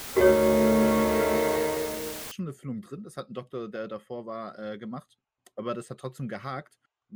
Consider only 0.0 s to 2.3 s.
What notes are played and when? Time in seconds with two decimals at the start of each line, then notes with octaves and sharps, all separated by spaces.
0.17 D2 D#3 A3 C#4 F#4 C#5